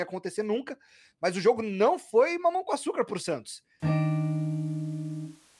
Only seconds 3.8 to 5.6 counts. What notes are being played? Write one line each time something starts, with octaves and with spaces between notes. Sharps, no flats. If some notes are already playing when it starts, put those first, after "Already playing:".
D#3 D4 D#5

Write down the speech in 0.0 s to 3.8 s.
acontecer nunca, mas o jogo não foi mamão com açúcar pro Santos.